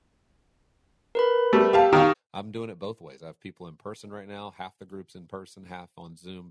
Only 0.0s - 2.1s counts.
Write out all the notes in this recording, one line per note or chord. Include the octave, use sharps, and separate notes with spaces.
A#4 B4 B5
G3 A3
G4 F5 A5
D#3 G4 F5 G5 A#5 C#6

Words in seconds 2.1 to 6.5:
I'm doing it both ways. I have people in person right now, half the groups in person, half on Zoom